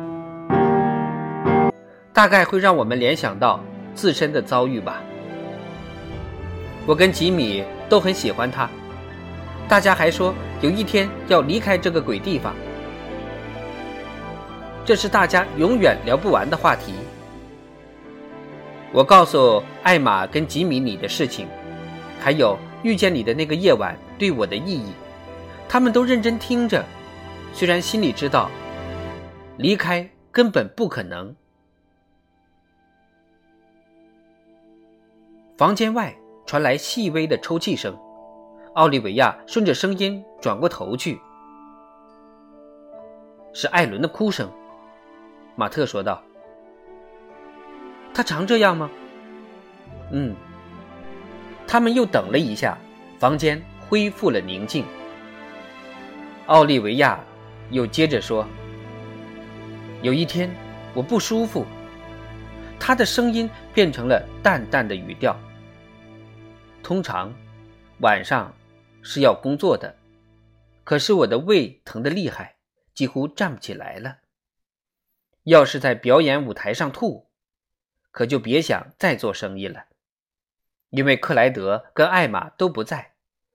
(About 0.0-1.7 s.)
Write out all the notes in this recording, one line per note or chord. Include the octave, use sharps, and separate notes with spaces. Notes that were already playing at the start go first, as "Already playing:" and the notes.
Already playing: E3
D#3 G3 A#3
D#3 G3 A#3